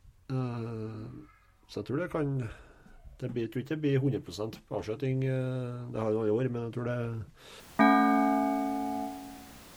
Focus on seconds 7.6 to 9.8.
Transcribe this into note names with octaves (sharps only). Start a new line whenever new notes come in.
A3 C#4 F#5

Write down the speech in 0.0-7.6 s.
Eh, Så jeg tror det kan det blir, Jeg tror ikke det blir 100 avskjøting. eh, Det har jo alle år, men jeg tror det